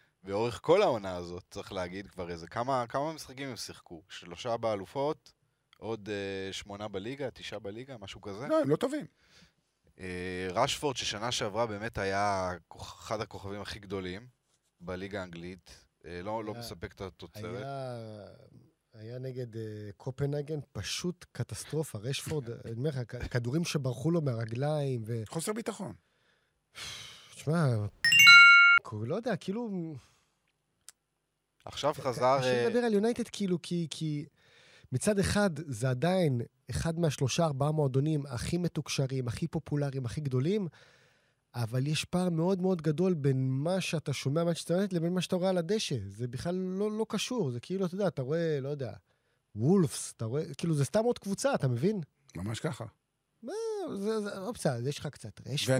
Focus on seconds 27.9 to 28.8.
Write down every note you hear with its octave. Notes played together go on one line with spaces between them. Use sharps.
A#6
F7
C#7
F6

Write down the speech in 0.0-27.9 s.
באורך כל העונה הזאת, צריך להגיד כבר איזה, כמה, כמה משחקים הם שיחקו? שלושה באלופות, עוד אה, שמונה בליגה, תשעה בליגה, משהו כזה? לא, הם לא טובים. אה, רשפורד, ששנה שעברה באמת היה אחד הכוכבים הכי גדולים בליגה האנגלית, אה, לא, לא היה- מספק את התוצרת. היה, היה נגד uh, קופנהגן פשוט קטסטרופה. רשפורד, אני אומר לך, כדורים שברחו לו מהרגליים, ו... חוסר ביטחון. תשמע,